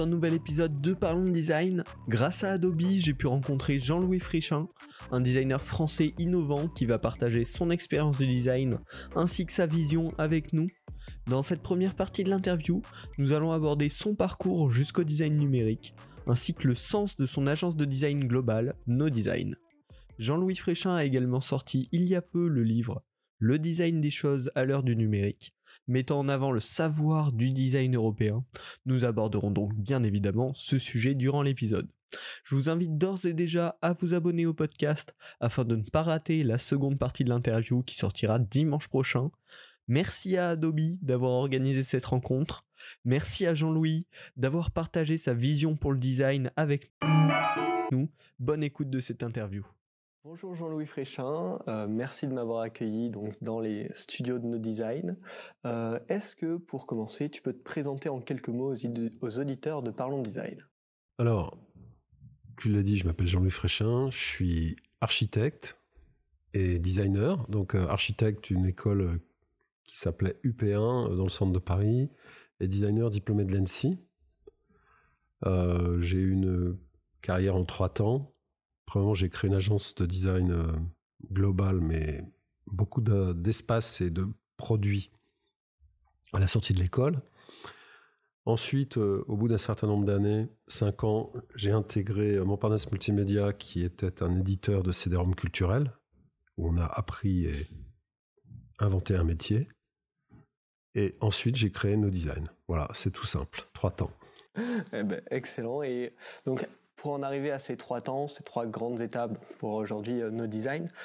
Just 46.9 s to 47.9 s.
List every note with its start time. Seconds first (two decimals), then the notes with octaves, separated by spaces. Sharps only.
47.02 D#3 C#4 D5
47.29 D5 E5 F#5 B5
47.41 G#5 D#6
47.56 E4 F4 A4 F#5 B5